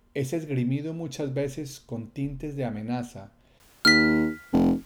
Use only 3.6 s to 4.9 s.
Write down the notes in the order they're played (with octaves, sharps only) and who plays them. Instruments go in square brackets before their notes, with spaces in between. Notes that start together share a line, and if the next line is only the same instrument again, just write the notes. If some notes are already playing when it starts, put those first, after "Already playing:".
[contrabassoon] D#2 [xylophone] F6 B6
[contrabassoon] F1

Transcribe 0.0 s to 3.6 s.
es esgrimido muchas veces con tintes de amenaza